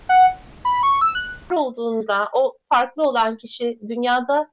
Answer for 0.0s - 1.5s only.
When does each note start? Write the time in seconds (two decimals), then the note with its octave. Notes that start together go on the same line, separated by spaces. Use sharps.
0.09 F#5
0.65 B5
0.83 C#6
1.01 E6
1.15 F#6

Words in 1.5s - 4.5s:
olduğunda o farklı olan kişi dünyada